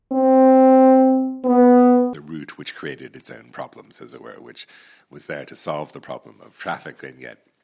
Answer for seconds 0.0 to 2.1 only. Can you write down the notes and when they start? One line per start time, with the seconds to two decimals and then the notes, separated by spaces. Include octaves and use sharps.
0.12 C4
1.45 B3